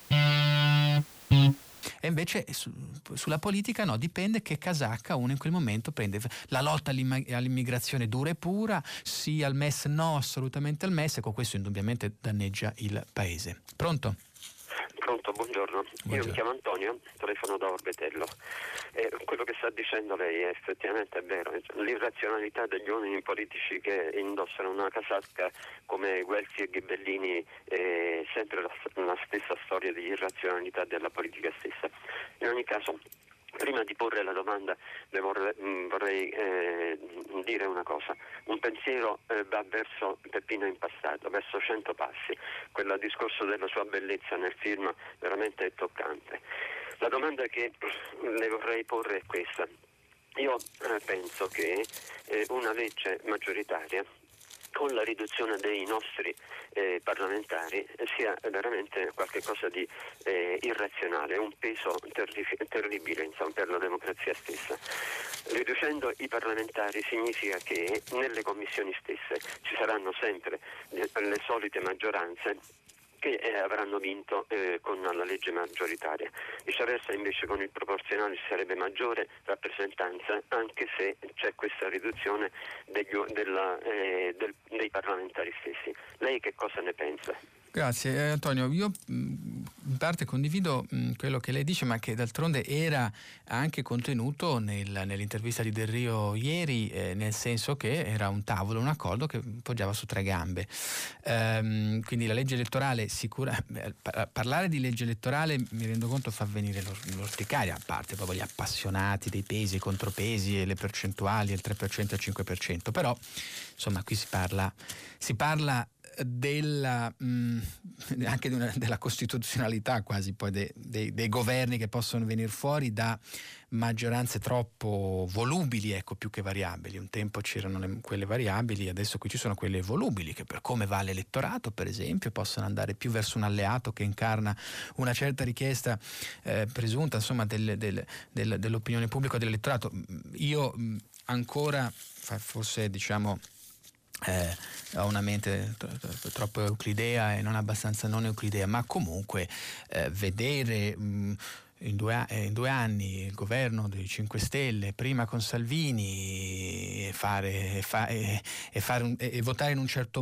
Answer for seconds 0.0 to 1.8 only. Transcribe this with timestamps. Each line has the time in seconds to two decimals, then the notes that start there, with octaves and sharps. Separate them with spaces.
0.11 D3
1.32 C#3